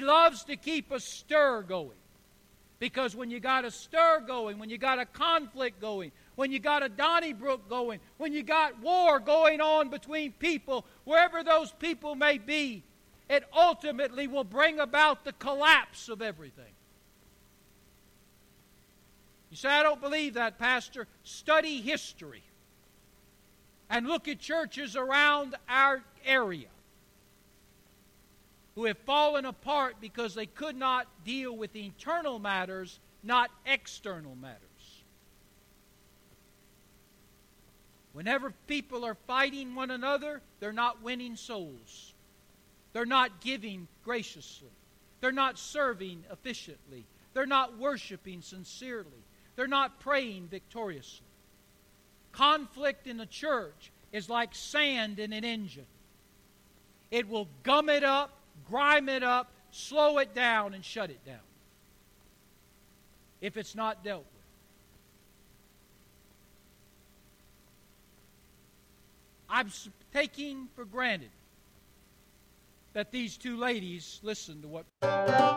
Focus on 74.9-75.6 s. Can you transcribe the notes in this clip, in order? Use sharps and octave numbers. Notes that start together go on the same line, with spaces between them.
G3 D4
C3 C4
D4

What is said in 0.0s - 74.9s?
loves to keep a stir going. Because when you got a stir going, when you got a conflict going, when you got a Donnybrook going, when you got war going on between people, wherever those people may be, it ultimately will bring about the collapse of everything. You say, I don't believe that, Pastor. Study history and look at churches around our area who have fallen apart because they could not deal with internal matters, not external matters. Whenever people are fighting one another, they're not winning souls. They're not giving graciously. They're not serving efficiently. They're not worshiping sincerely. They're not praying victoriously. Conflict in the church is like sand in an engine. It will gum it up, grime it up, slow it down, and shut it down if it's not dealt with. I'm taking for granted that these two ladies listened to what